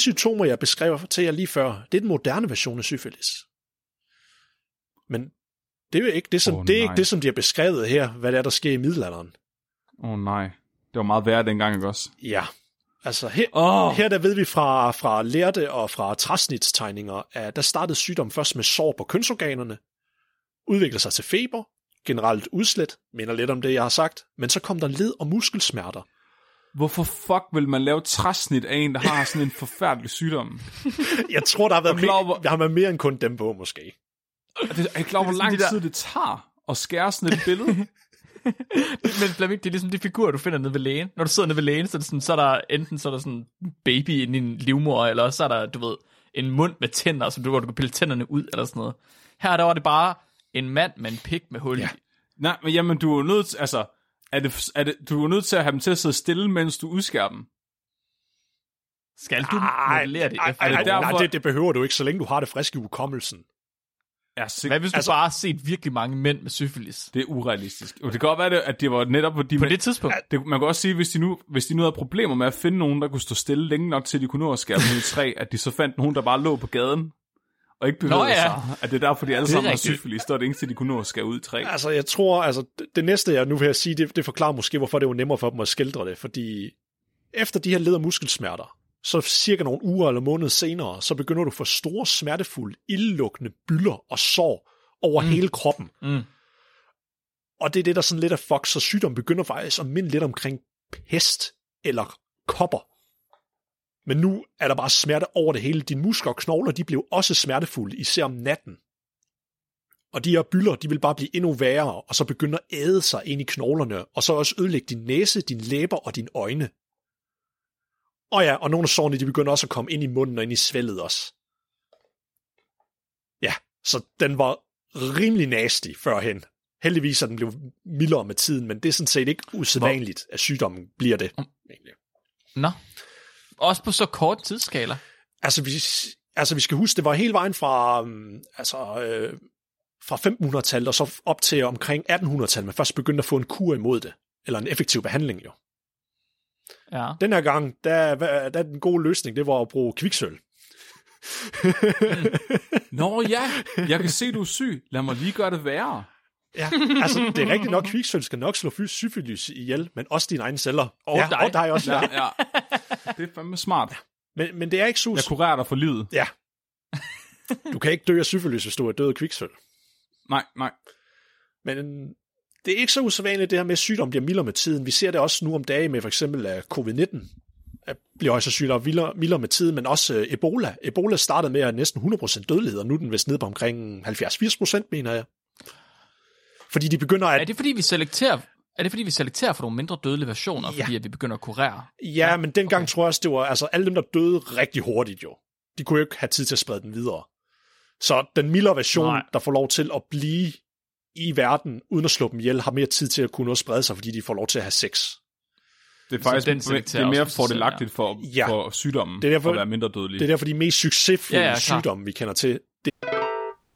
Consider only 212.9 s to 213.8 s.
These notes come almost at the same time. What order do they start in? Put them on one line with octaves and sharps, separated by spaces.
B4 E5 A4 G4 A#5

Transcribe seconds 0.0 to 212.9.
symptomer, jeg beskrev til jer lige før, det er den moderne version af syfilis. Men det er jo ikke det, som, oh, det, er ikke det, som de har beskrevet her, hvad det er, der sker i middelalderen. Åh oh, nej. Det var meget værre dengang, ikke også? Ja, altså her, oh, her der ved vi fra, fra lærte og fra træsnitstegninger, at der startede sygdom først med sår på kønsorganerne, udviklede sig til feber, generelt udslæt, minder lidt om det, jeg har sagt, men så kom der led- og muskelsmerter. hvorfor fuck vil man lave træsnit af en, der har sådan en forfærdelig sygdom? Jeg tror, der har været, klar mere, der har været mere end kun dem på, måske. Er, er I klar, hvor lang De der- tid det tager at skære sådan et billede? Men Flemming, det er ligesom de figurer, du finder nede ved lægen. Når du sidder nede ved lægen, så er, det sådan, så er der enten så er der sådan en baby i en livmor, eller også så er der, du ved, en mund med tænder, som du, hvor du kan pille tænderne ud, eller sådan noget. Her der var det bare en mand med en pik med hul Ja. ja. Nej, men jamen, du er jo nødt til, altså, er det, er det, du er nødt til at have dem til at sidde stille, mens du udskærer dem. Skal du Ej, modellere det ej, ej, det ej, derfor- nej, det, det behøver du ikke, så længe du har det friske i hukommelsen. Ja, sikkert. Hvad hvis du Altså- bare har set virkelig mange mænd med syfilis? Det er urealistisk. Og det kan godt være, at det var netop, fordi På man, det tidspunkt? det, man kan også sige, hvis de, nu, hvis de nu havde problemer med at finde nogen, der kunne stå stille længe nok til, at de kunne nå at skære dem ud i træ, at de så fandt nogen, der bare lå på gaden, og ikke bevægede Nå ja. sig. At det er derfor, de alle Det er sammen har syfilis, er det eneste, de kunne nå at skære ud i træ. Altså, jeg tror, altså, det, næste, jeg nu vil sige, det, det forklarer måske, hvorfor det var nemmere for dem at skildre det, fordi efter de her led- og muskelsmerter, så cirka nogle uger eller måneder senere, så begynder du at få store, smertefulde, ildlukkende bylder og sår over mm. hele kroppen. Mm. Og det er det, der sådan lidt af fuck, så sygdom begynder faktisk at minde lidt omkring pest eller kopper. Men nu er der bare smerte over det hele. Dine muskler og knogler, de blev også smertefulde, især om natten. Og de her bylder, de vil bare blive endnu værre, og så begynde at æde sig ind i knoglerne, og så også ødelægge din næse, dine læber og dine øjne. Og ja, og nogle af sårene, de begynder også at komme ind i munden og ind i svældet også. Ja, så den var rimelig nasty førhen. Heldigvis er den blevet mildere med tiden, men det er sådan set ikke usædvanligt, at sygdommen bliver det. Nå. Også på så kort tidsskala. Altså vi, altså, vi skal huske, det var hele vejen fra, um, altså, øh, fra 1500-tallet og så op til omkring 1800-tallet, man først begyndte at få en kur imod det. Eller en effektiv behandling, jo. Ja. Den her gang, der, der, der den gode løsning, det var at bruge kviksøl. Nå ja, jeg kan se, du er syg. Lad mig lige gøre det værre. Ja, altså det er rigtigt nok, kviksøl skal nok slå syfilis ihjel, men også dine egne celler. Og ja, dig. Og dig også. Ja. Ja, ja. Det er fandme smart. Men, men det er ikke så... Jeg kurerer dig for livet. Ja. Du kan ikke dø af syfilis, hvis du er død af kviksøl. Nej, nej. Men det er ikke så usædvanligt, det her med, at sygdom bliver mildere med tiden. Vi ser det også nu om dagen med for eksempel at covid-19 at bliver sandsynligt mildere, mildere med tiden, men også øh, Ebola. Ebola startede med at næsten 100% dødelighed, og nu er den vist nede på omkring 70-80%, mener jeg. Fordi de begynder at... Er det fordi, vi selekterer, er det fordi, vi selekterer for nogle mindre dødelige versioner, Ja. fordi at vi begynder at kurere? Ja, men dengang okay. tror jeg også, det var altså alle dem, der døde rigtig hurtigt jo. De kunne jo ikke have tid til at sprede den videre. Så den mildere version, Nej. Der får lov til at blive i verden, uden at slå dem ihjel, har mere tid til at kunne nå at sprede sig, fordi de får lov til at have sex. Det er faktisk den det er mere fordelagtigt for, Ja. for sygdommen Det er derfor- at være mindre dødelig. Det er derfor, de mest succesfulde Ja, ja, ja, ja, sygdomme, vi kender til, det